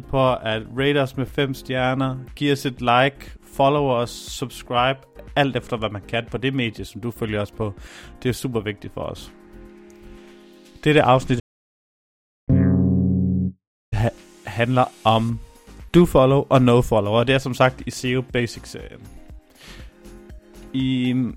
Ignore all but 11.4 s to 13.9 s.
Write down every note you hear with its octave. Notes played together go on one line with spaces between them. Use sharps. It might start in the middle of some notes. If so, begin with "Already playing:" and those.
F#2 C3